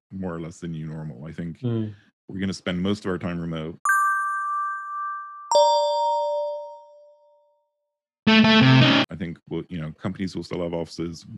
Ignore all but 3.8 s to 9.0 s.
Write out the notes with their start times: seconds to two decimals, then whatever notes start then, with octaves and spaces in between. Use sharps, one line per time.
3.85 D6 G6
5.51 D5 A#5
8.28 A3
8.44 A3 A4
8.61 C3
8.81 C#4 D#4